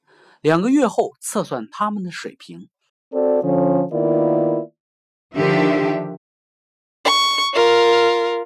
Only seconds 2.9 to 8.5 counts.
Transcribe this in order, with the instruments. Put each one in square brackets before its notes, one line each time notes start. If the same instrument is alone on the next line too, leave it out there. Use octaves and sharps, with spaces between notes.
[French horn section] C4 F#4 A4 D5
D3 F3 C#4
D#3 A#3 B3 E4 F4 D5
[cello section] D3 D#3 F3 D4 G4 E5
[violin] C#6
F4 A#4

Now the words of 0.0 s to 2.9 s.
两个月后测算他们的水平，